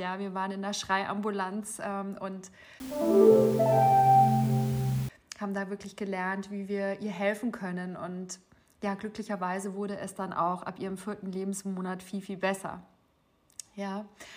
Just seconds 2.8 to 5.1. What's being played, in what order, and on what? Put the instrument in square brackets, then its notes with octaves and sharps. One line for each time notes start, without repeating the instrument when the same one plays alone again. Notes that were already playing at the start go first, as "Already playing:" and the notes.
Already playing: [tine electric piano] C4
[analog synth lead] D4
[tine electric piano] A3 [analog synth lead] E4
[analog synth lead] G4
A4
[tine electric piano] C3 [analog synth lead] C5
[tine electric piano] C4 [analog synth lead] E5
[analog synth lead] A5
G5
[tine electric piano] C3
A3
C3
C2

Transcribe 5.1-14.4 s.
haben da wirklich gelernt, wie wir ihr helfen können und ja, glücklicherweise wurde es dann auch ab ihrem vierten Lebensmonat viel, viel besser. Ja.